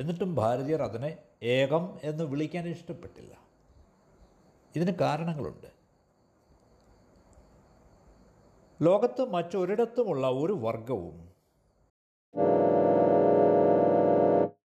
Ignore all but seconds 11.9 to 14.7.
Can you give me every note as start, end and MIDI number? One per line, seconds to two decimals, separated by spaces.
12.35 14.43 44
12.35 14.43 49
12.35 14.43 52
12.35 14.43 54
12.35 14.43 58
12.35 14.43 62